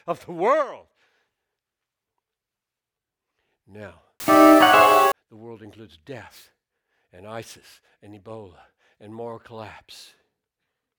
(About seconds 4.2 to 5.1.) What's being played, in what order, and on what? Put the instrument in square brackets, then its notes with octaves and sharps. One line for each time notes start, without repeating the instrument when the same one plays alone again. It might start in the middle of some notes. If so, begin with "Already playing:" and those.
[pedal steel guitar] D#4 [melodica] G4 D5 E5
[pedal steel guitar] D#4 F#5 [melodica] C#5
[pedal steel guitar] G#4 C5 E5
G4